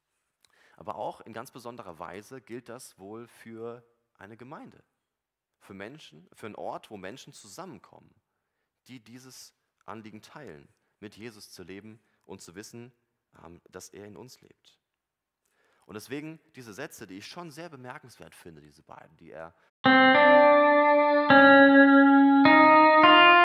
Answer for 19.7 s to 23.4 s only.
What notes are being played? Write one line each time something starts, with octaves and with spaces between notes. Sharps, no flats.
C4
D4
C#4
D#4
F4